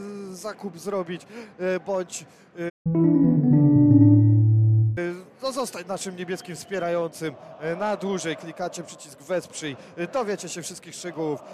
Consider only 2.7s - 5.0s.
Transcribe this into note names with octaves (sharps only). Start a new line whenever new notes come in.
E3
E4
D4
C#4
E3 B3
D3
B3
D3 D4
C#3
B2
A2 C#4
D4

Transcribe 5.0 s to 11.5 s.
no, zostać naszym niebieskim wspierającym na dłużej. Klikacie przycisk wesprzyj, dowiecie się wszystkich szczegółów.